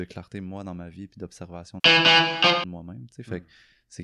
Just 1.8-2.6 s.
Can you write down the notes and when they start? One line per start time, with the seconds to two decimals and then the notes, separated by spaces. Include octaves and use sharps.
1.86 E3
2.06 E3
2.44 F3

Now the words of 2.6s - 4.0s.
de moi-même, tu sais, fait Mm. que ces